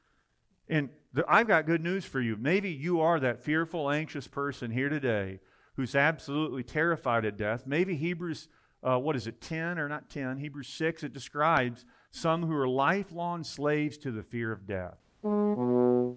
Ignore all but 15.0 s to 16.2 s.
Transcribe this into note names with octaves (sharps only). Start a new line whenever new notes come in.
G#3
B2